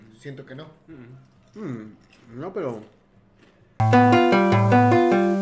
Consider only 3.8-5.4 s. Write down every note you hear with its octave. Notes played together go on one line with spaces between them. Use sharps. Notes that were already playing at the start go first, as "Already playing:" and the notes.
Already playing: A2
B3
F4
G3
A2
B3
F4
G3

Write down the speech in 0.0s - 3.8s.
siento que no. Mm, no, pero.